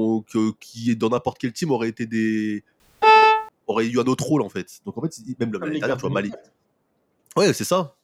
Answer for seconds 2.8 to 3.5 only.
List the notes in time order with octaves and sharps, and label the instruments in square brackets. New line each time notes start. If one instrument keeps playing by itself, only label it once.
[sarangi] A4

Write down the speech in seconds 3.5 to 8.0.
auraient eu un autre rôle en fait. Donc en fait, même l'année dernière, tu vois, Gordon Mali. Ouais, c'est ça.